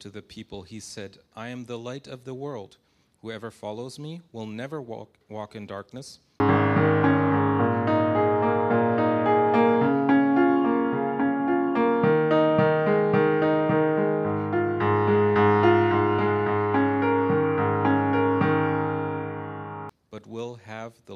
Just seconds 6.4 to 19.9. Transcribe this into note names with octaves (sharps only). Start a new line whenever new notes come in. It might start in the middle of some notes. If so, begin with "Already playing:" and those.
Already playing: G#2 C#4
G#1
D#3
C#4
G#2
A#2
D#4
G#4
A#3
A#2
D#4
G#4
A#3
C#3
C#4
F4
A#3
C#3
C#4
F4
A#3
D#3
D#4
D#3
G#3
D#3
D#4
D#3
G#3
G#2
F4
G#2
G#3
G#2
F4
G#2
G#3
G#2
C#4
A#4
D#3
G#2
C#4
A#4
D#3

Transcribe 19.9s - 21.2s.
but will have the